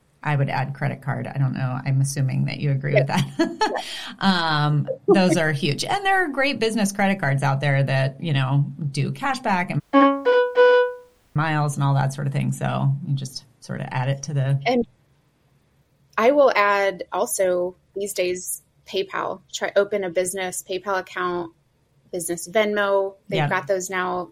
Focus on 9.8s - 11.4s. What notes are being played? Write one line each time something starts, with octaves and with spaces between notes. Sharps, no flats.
C#4
B4
B4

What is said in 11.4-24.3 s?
miles and all that sort of thing. So you just sort of add it to the. And I will add also these days PayPal. Try open a business PayPal account, business Venmo. They've got those now.